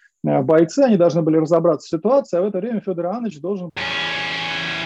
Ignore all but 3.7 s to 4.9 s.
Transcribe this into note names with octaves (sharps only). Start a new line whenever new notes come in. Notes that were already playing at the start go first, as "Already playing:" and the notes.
E2 C#4